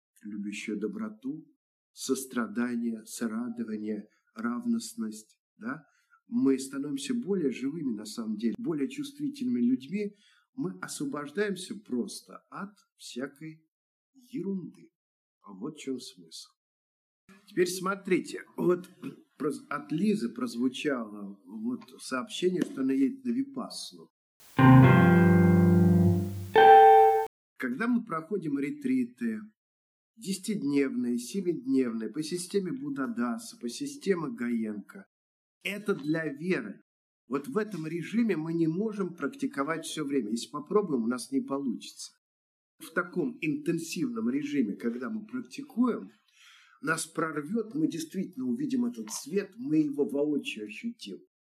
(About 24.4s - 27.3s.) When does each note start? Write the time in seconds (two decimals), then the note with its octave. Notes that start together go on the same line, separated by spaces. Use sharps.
24.59 D#2 C3
24.83 G2 F3
26.56 A4 G5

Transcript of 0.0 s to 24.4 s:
любящую доброту, сострадание, сорадование, равностность. Да? Мы становимся более живыми на самом деле, более чувствительными людьми, мы освобождаемся просто от всякой ерунды. А вот в чем смысл. Теперь смотрите, вот от Лизы прозвучало вот сообщение, что она едет на Випассану.